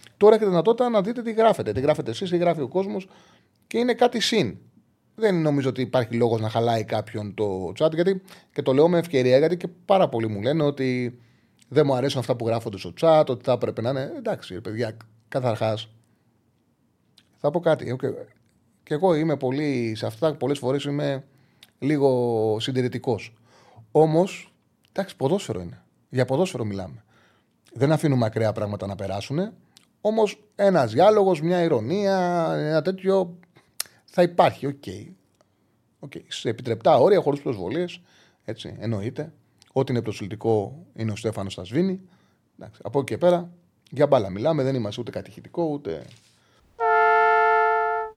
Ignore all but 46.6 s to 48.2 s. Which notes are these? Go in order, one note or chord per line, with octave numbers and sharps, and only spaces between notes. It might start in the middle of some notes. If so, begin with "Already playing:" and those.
A4 F5